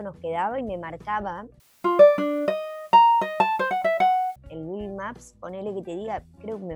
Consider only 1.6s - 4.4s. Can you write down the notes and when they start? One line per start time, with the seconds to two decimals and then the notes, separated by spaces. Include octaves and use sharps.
1.84 F4
1.99 D5
2.18 D4
2.48 D#5
2.93 A#5
3.21 D#5
3.40 A5
3.59 C5
3.71 F#5
3.84 E5
4.00 F#5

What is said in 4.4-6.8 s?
el Google Maps, ponele que te diga, creo que me